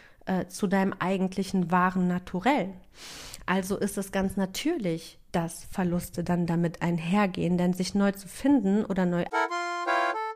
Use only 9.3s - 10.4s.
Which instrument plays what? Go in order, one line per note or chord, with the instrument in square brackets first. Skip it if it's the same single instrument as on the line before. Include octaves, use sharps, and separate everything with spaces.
[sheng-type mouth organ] E4 A4 A#4 F#5
F4 C6
E4 F4 B4 C#5 F5 G5
A4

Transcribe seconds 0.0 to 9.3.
äh, zu deinem eigentlichen wahren Naturell. Also ist es ganz natürlich, dass Verluste dann damit einhergehen, denn sich neu zu finden oder neu